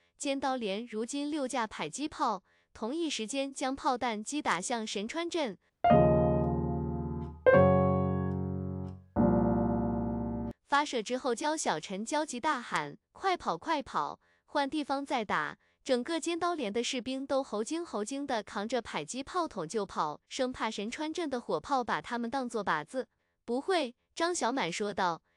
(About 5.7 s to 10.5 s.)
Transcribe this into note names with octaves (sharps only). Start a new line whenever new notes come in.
F5
D#2 C#3 F3 D#5
C5
F#2 C#3 F#3 C#5
C2 A#2 F3